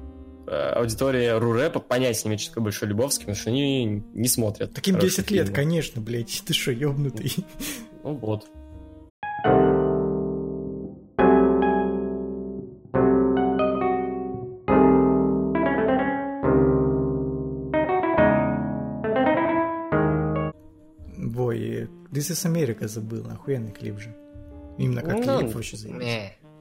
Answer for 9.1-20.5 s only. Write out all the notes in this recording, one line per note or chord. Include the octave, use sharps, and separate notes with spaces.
G#5
C2 C3 D#3 A3 F#5
C2 C3 F#3 A3 G#5
G#5
C2 C3 F#3 A3
F#5
D#5
F#4
C2 C3 D#3 A3 G#4
E4
C#4
A3
C4
C#4
C#2 C3 D#3
D#4
F#4
E4
E2 C#3 G#3 D#4
A3
C4
D#4
E4
E4
D#2 D#3 G#3
C#5